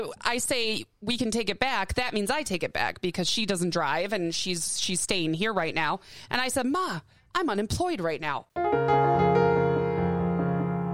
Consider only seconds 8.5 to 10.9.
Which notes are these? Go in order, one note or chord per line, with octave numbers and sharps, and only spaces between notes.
F4
G#4
C#3 A#4
C#3 G#4
F4
F2 G#4
F2 A#4
C#3
C#3
F2
F2
C#3
C#3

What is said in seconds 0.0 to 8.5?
I say we can take it back. That means I take it back because she doesn't drive and she's she's staying here right now. And I said, Ma, I'm unemployed right now.